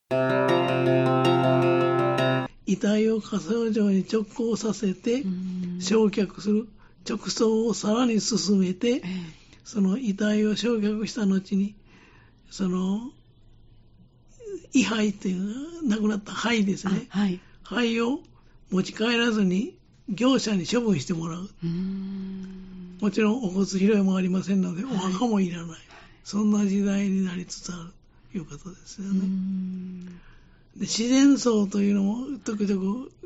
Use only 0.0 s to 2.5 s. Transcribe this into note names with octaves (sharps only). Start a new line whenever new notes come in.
C3
G3
F3 A#5
C3
C3
C4
F3 A#5
C3
C3
C4
G3
C3 A#5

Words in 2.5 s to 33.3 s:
遺体を火葬場に直行させて、うん焼却する。直葬をさらに進めてえ、えその遺体を焼却した後に、その、位牌っていう亡くなった灰ですね。はい。灰を持ち帰らずに業者に処分してもらう。うもちろんお骨拾いもありませんので、お墓もいらない。はい、そんな時代になりつつあるということですよね。で自然葬というのも時々